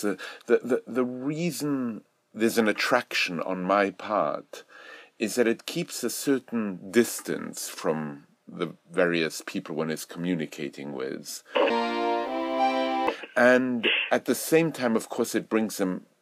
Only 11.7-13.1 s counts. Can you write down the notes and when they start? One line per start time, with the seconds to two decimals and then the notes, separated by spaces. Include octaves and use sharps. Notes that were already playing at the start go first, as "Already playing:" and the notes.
Already playing: A#3 D4 F4 A#4
12.30 C4 E4 G4
12.59 G5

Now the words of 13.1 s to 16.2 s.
and at the same time, of course, it brings them